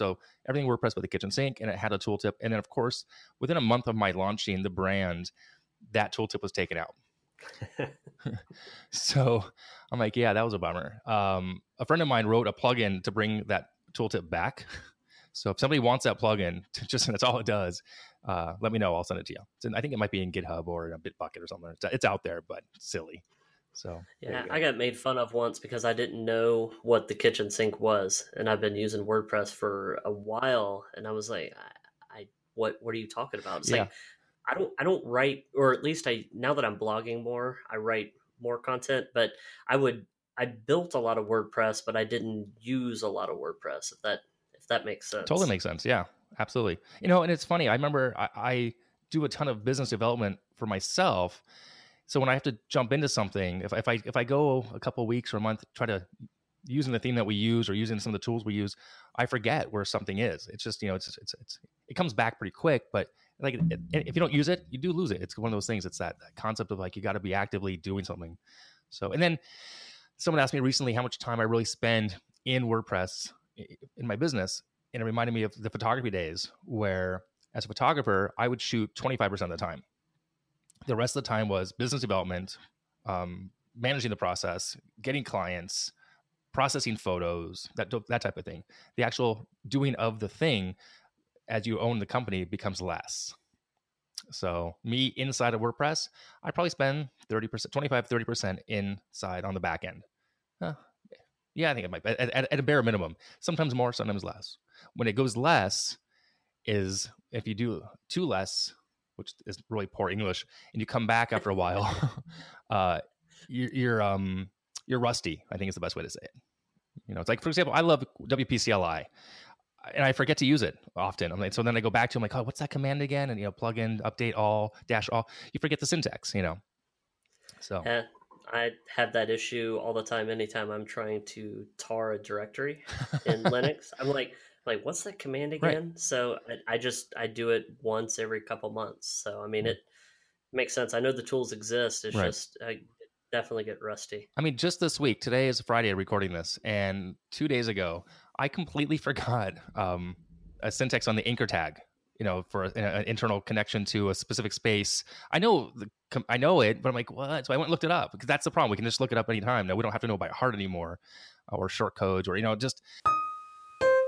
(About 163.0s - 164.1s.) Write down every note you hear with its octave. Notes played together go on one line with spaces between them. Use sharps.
D#6
C5